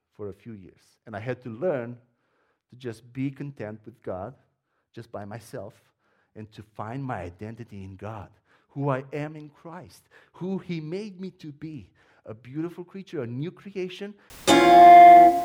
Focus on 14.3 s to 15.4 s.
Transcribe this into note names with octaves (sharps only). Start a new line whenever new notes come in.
E2 F3 C#4 E4 F4 F5